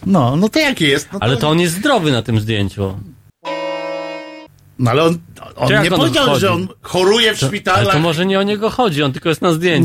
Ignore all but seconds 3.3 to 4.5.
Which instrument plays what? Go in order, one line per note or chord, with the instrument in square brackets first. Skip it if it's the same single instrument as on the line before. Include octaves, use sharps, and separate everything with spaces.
[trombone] E3 [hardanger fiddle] D#4 [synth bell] C#5 B5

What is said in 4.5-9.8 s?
No ale on, on To nie on powiedział, chodzi? że on choruje w Ale szpitalach. to może nie o niego chodzi, on tylko jest na zdjęciu.